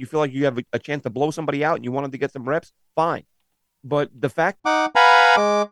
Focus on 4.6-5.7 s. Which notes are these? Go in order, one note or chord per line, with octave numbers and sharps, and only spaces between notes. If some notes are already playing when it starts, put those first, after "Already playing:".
D#4 F#5 D6
B4 F5 F#5 G#5 A#5 B5
G#3 D6